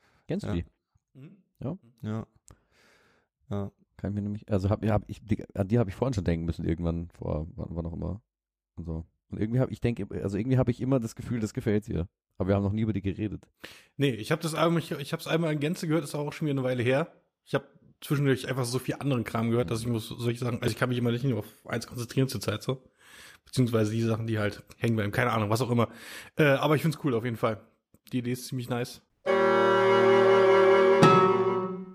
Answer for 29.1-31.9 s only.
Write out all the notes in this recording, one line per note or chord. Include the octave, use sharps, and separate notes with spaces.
A#2 G3 C#5
F#3